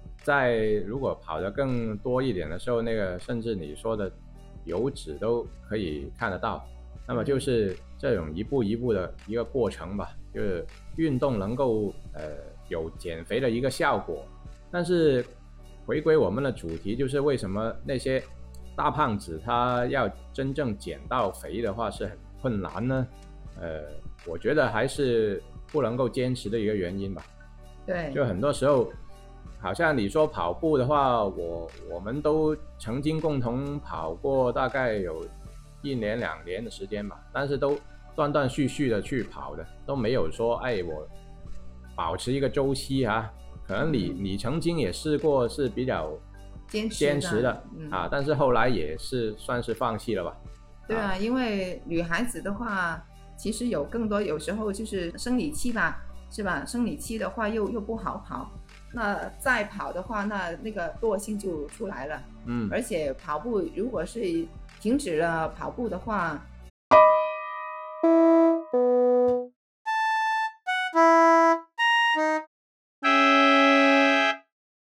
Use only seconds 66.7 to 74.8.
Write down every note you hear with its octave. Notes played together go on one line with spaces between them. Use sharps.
D#5 B5 D6
E4
B3
A5
F#5
E4
A#5
D#4
C#4 G#4 E5 G5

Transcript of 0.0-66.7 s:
在如果跑得更多一点的时候，那个甚至你说的油脂都可以看得到。那么就是这种一步一步的一个过程吧，就是运动能够呃有减肥的一个效果。但是回归我们的主题，就是为什么那些大胖子他要真正减到肥的话是很。困难呢，呃，我觉得还是不能够坚持的一个原因吧。对，就很多时候，好像你说跑步的话，我我们都曾经共同跑过大概有一年两年的时间吧，但是都断断续续的去跑的，都没有说哎我保持一个周期啊。可能你你曾经也试过是比较坚持坚持的啊，但是后来也是算是放弃了吧。对啊，因为女孩子的话，其实有更多，有时候就是生理期吧，是吧？生理期的话又又不好跑，那再跑的话，那那个惰性就出来了。嗯，而且跑步如果是停止了跑步的话，